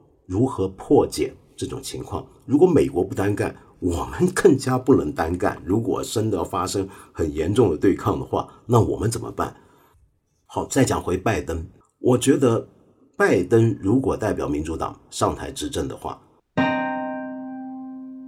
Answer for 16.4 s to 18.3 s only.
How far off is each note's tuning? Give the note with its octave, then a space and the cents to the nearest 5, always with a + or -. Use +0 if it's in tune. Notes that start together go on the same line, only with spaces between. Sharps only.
C4 +0 D#5 +0 A#5 -15